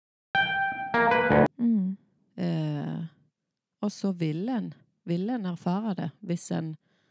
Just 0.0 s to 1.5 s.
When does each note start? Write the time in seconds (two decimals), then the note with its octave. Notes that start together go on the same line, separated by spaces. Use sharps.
0.35 G5
0.94 A#3
1.11 B4
1.31 D2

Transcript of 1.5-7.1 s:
Mm. Eh, og så vil en, vil en erfare det, hvis en